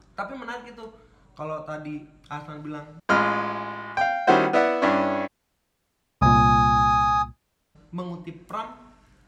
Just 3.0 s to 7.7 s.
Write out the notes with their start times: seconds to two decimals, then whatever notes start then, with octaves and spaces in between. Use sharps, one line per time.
3.09 A1 G#3 F4 B5 F6
3.97 F5 G5
4.27 D#3 G3 C#4 E4 F#4 C5
4.53 B3 E4 D5 E5 F#5
4.82 G2 C#4 D4 E4 C#5
6.22 C2 A#2 G#5 D#6